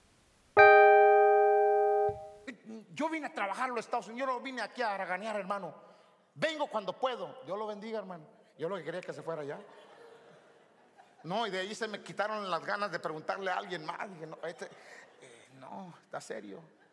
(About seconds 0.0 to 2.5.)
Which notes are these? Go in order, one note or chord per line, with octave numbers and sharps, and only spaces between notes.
G#4 D#5 G5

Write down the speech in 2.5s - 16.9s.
Yo vine a trabajar en los Estados Unidos, yo no vine aquí a haraganear, hermano. Vengo cuando puedo. Dios lo bendiga, hermano. Yo lo que quería que se fuera ya. No, y de ahí se me quitaron las ganas de preguntarle a alguien más. este, eh, no, está serio.